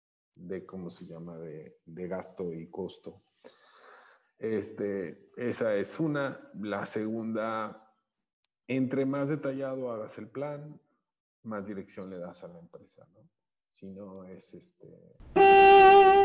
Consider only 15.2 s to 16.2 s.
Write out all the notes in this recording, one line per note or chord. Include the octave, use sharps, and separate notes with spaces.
G4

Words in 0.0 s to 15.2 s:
de ¿cómo se llama?, de, de gasto y costo. Este, esa es una. La segunda, entre más detallado hagas el plan, más dirección le das a la empresa, ¿no? Si no es este,